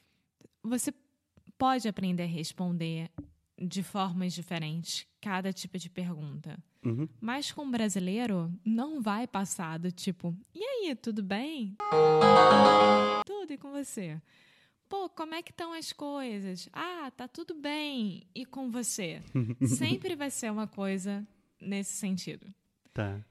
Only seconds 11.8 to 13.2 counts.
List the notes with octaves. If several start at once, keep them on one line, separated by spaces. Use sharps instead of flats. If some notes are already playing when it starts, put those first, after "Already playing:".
Already playing: G#4
D#3
G#2 E4 G#4
D#4 F#4
G#2 C#4 E4
E4 G#4
G#3